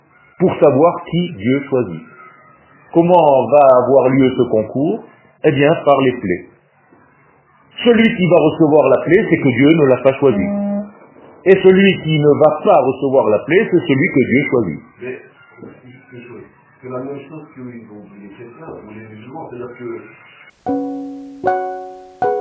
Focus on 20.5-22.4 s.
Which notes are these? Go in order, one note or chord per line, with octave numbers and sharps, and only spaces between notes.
C#4 B4 F#5
F#4 C#5 F#5
G#4 B4 F#5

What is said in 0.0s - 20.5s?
pour savoir qui Dieu choisit. Comment va avoir lieu ce concours Eh bien par les plaies. Celui qui va recevoir la plaie, c'est que Dieu ne l'a pas choisi. Et celui qui ne va pas recevoir la plaie, c'est celui que Dieu choisit. Mais c'est la même chose que les chrétiens ou les musulmans, c'est-à-dire que